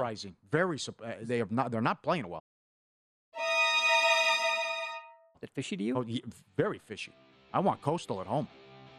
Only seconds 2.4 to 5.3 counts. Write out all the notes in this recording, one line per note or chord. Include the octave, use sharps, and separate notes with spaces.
E5 A#5 D#6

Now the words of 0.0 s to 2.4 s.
surprising. Very sup- uh, they have not. They're not playing well.